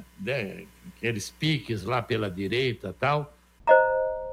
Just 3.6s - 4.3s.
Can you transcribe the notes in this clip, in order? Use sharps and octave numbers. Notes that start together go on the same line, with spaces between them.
C5 D#5 A#5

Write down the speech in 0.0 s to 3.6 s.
né, aqueles piques lá pela direita tal,